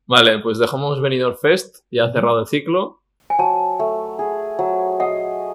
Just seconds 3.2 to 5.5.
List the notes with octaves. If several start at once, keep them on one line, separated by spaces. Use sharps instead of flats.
G#5
F#3 A5
A3
G#4
F#3
D#5 F#5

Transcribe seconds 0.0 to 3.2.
Vale, pues dejamos Benidorm Fest, ya ha cerrado el ciclo.